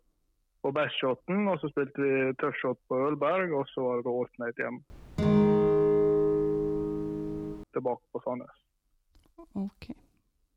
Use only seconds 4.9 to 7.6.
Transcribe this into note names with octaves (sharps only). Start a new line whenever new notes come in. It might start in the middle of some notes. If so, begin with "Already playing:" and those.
D#3 G#3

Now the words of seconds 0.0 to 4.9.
på Bæsjåten, Og så spilte vi tøffshot på Ølberg, og så var det alternate hjem